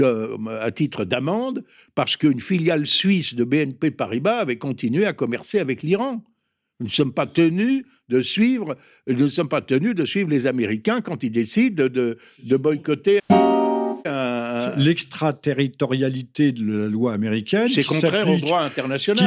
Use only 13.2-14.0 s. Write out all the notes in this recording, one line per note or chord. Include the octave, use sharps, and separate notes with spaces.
A#3 C#4 F#4 G4 D#5 A#5